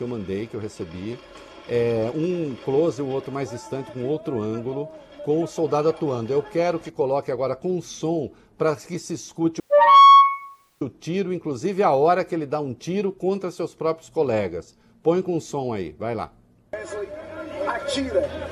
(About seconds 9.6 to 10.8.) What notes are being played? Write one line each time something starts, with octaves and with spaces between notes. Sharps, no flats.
D5
A#5
C#6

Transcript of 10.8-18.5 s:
o tiro, inclusive a hora que ele dá um tiro contra seus próprios colegas. Põe com som aí, vai lá. Atira